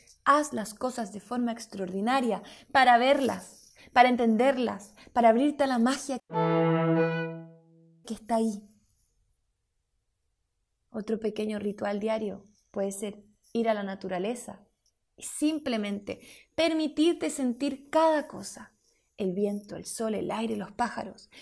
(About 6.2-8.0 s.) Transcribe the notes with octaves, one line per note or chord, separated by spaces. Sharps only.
E3 A4
B4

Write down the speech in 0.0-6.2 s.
Haz las cosas de forma extraordinaria para verlas, para entenderlas, para abrirte a la magia